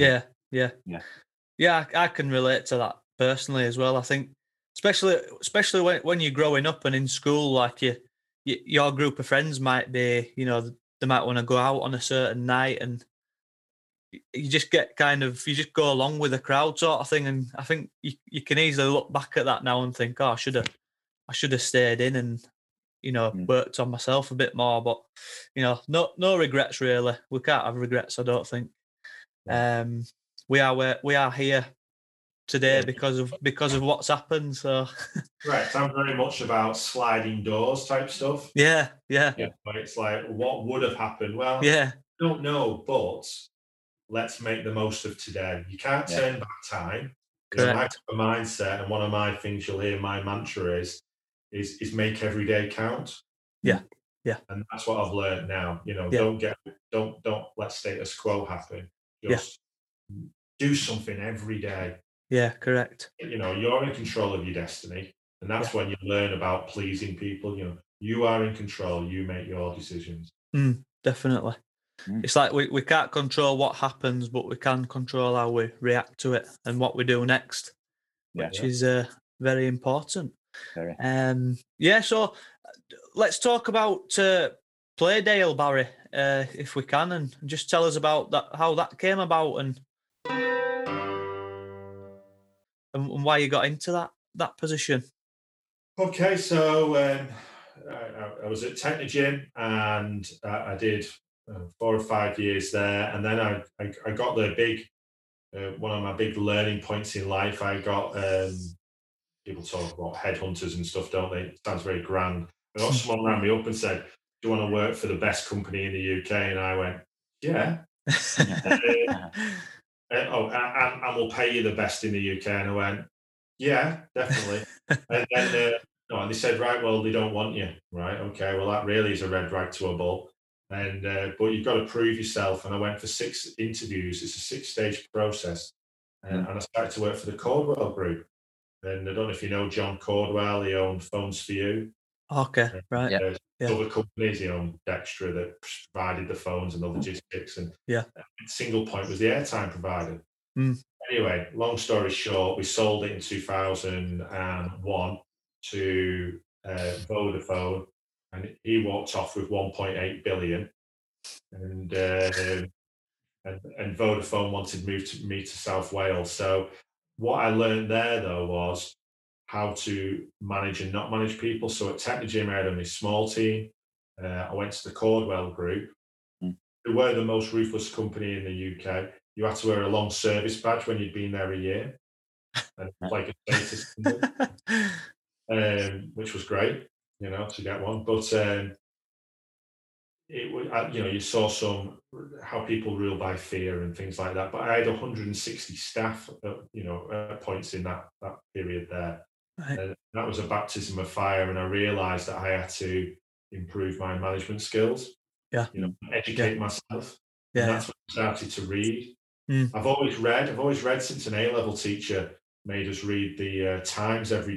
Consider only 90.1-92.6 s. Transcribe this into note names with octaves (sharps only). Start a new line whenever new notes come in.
C4 B4
G2 G3